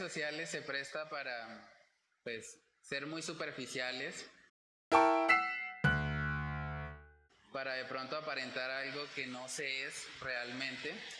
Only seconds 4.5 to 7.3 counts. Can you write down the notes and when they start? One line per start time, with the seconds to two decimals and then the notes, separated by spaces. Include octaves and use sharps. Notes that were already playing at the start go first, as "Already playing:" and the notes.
4.92 E4 A#4 G5 A5 C#6
5.28 F#5 E6 B6 C7 E7
5.84 D2 F#6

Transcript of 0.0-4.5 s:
sociales se presta para, pues, ser muy superficiales,